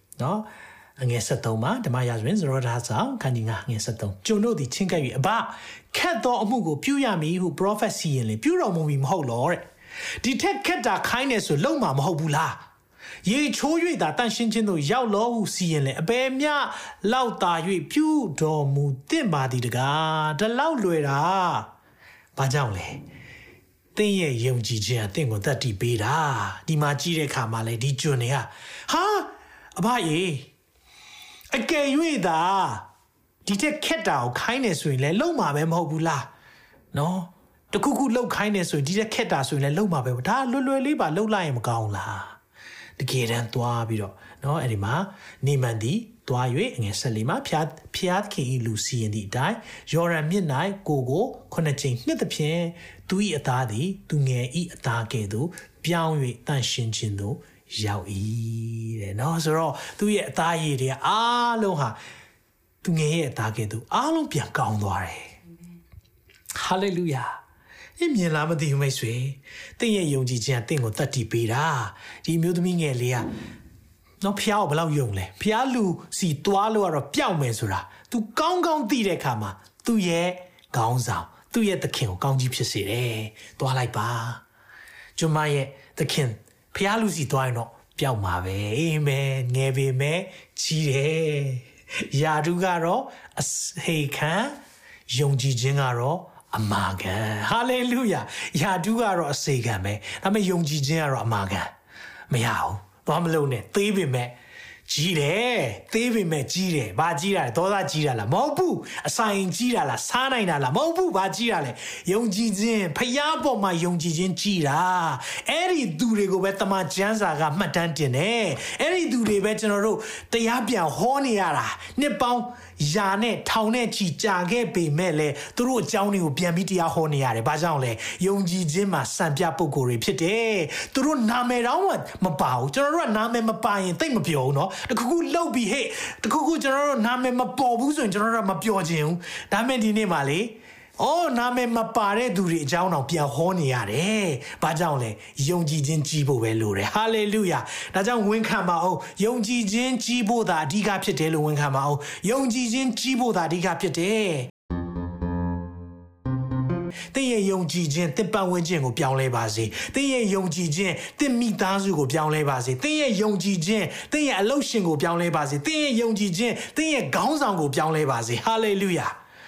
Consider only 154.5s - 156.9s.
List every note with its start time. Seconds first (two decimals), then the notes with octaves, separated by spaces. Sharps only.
154.70 F2
154.96 F2
155.22 F2
156.26 C3
156.51 C3
156.70 F3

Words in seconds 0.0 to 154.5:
เนาะ အငယ်73မှာဓမ္မရာဇဝင်ဇရောဒါဆောင်ခန်းကြီး9ငယ်73ကျွန်တို့သည်ချင်းကပ်၍အဘ ခက်သောအမှုကိုပြုရမည်ဟု prophet စီရင်လေပြုတော်မူမည်မဟုတ်လောတဲ့ ဒီထက်ခက်တာခိုင်းနေဆိုလုံမှာမဟုတ်ဘူးလား။ရေချိုး၍သာတန့်ရှင်းခြင်းတို့ရောက်လောဟုစီရင်လေအပေမြလောက်သာ၍ပြုတော်မူတင့်ပါသည်တကားဒီလောက်လွယ်တာဘာဘာကြောင့်လဲသင်ရဲ့ယုံကြည်ခြင်းကသင်ကိုတတ်တည်ပေးတာဒီမှာကြည့်တဲ့အခါမှာလေဒီကျွန်တွေကဟာအဘရေအကယ်၍သာဒီတက်ခက်တာကိုခိုင်းနေဆိုရင်လည်းလုံမှာပဲမဟုတ်ဘူးလားနော်တခုခုလှုပ်ခိုင်းနေဆိုရင်ဒီတက်ခက်တာဆိုရင်လည်းလုံမှာပဲဒါလွယ်လွယ်လေးပါလှုပ်လိုက်ရင်မကောင်းလားတကယ်တမ်းသွားပြီးတော့เนาะအဲ့ဒီမှာနေမန်ဒီသွား၍အငယ်ဆက်လေးမှာဖျားဖျားခင်ဤလူစီရင်သည့်အတိုင်းယော်ရန်မြစ်၌ကိုကိုခုနှစ်ကြိမ်နှစ်သဖြင့်သူ၏အသားသည်သူငယ်၏အသားကဲ့သို့ပြောင်း၍တန့်ရှင်းခြင်းသို့ရောက်၏တဲ့เนาะဆိုတော့သူရဲ့အသားရည်တွေအားလုံးဟာသူငယ်ရဲ့အသားကဲ့သို့အားလုံးပြန်ကောင်းသွားတယ်ဟာလေလုယာအမြင်လားမသိဘူးမိတ်ဆွေတင့်ရဲ့ယုံကြည်ခြင်းကတင့်ကိုတတ်တည်ပေးတာဒီမျိုးသမီးငယ်လေးကနော်ဖះကိုဘယ်လောက်ယုံလဲဖះလူစီတွားလို့ကတော့ပျောက်မယ်ဆိုတာ तू ကောင်းကောင်းသိတဲ့အခါမှာ သူ့ရဲ့ခေါင်းဆောင်သူ့ရဲ့သခင်ကိုကောင်းကြီးဖြစ်စေတယ်တွားလိုက်ပါကျွန်မရဲ့သခင်ဖះလူစီတွားရင်တော့ပျောက်မှာပဲအာမင်ငယ်ပေမဲ့ကြီးတယ်ယာဒုကတော့အဟေခံယုံကြည်ခြင်းကတော့အမာခံဟာလေလုယာယာဒုကတော့အစေခံပဲဒါပေမဲ့ယုံကြည်ခြင်းကတော့အမာခံမရဘူးသွားမလုံးနဲ့သေးပေမဲ့ကြီးတယ်သေးပေမဲ့ကြီးတယ်ဘာကြီးတာလဲဒေါသကြီးတာလားမဟုတ်ဘူးအဆိုင်ကြီးတာလားစားနိုင်တာလားမဟုတ်ဘူးဘာကြီးတာလဲယုံကြည်ခြင်းဖျားပေါ်မှာယုံကြည်ခြင်းကြီးတာအဲ့ဒီသူတွေကိုပဲတမန်ကျမ်းစာကမှတ်တမ်းတင်တယ်အဲ့ဒီသူတွေပဲကျွန်တော်တို့တရားပြန်ဟောနေရတာနှစ်ပေါင်းယာနဲ့ထောင်နဲ့ချီကြာခဲ့ပေမဲ့လည်းသူတို့အကြောင်းတွေကိုပြန်ပြီးတရားဟောနေရတယ်။ဘာကြောင့်လဲ။ယုံကြည်ခြင်းမှာစံပြပုံကိုယ်တွေဖြစ်တယ်။သူတို့နာမည်တော့မပါဘူး။ကျွန်တော်တို့ကနာမည်မပါရင်သိမပြောဘူးเนาะ။တခုခုလှုပ်ပြီးဟဲ့တခုခုကျွန်တော်တို့နာမည်မပေါ်ဘူးဆိုရင်ကျွန်တော်တို့ကမပြောချင်ဘူး။ဒါမဲ့ဒီနေ့မှာလေ။အော်နာမည်မပါတဲ့သူတွေအကြောင်းတော့ပြန်ဟောနေရတယ်။ဘာကြောင့်လဲ။ယုံကြည်ခြင်းကြီးဖို့ပဲလိုတယ်။ဟာလေလုယာ။ဒါကြောင့်ဝန်ခံပါအောင်။ယုံကြည်ခြင်းကြီးဖို့သာအဓိကဖြစ်တယ်လို့ဝန်ခံပါအောင်။ယုံကြည်ခြင်းကြီးဖို့သာအဓိကဖြစ်တယ်။